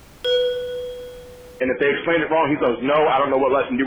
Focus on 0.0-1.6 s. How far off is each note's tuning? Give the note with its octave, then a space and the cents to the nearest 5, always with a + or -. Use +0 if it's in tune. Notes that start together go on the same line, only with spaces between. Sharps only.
B4 +5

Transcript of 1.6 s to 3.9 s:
And if they explain it wrong, he goes, no, I don't know what lesson you